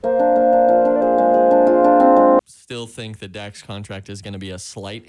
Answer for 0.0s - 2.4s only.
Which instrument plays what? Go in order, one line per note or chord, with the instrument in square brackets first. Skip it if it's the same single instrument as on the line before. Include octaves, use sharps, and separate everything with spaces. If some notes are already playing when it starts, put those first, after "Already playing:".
[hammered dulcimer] A#3 [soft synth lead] C5
[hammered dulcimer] D4
A#3
D4
F3
D4
[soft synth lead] D5
[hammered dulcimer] G#4 [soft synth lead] C5
[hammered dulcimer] G#3
G#4
D4
F4
D4
C4
G#3